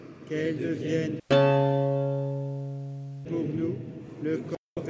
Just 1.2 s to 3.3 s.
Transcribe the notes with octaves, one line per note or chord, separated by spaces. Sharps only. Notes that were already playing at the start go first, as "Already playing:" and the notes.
C#3 A5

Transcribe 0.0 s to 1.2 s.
qu'elle devienne